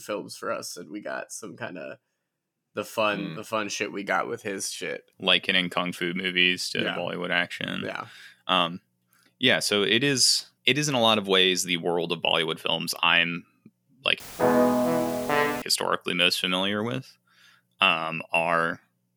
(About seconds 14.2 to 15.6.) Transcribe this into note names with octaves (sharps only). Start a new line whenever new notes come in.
B2 E3 G#3 B3 D#4 G#4
E3
D3